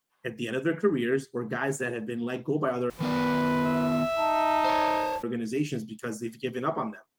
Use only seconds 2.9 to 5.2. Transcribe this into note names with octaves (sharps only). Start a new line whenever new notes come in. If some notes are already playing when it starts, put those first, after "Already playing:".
D#3 B3 B4 D5
E5
D#4 A5
C5 C#5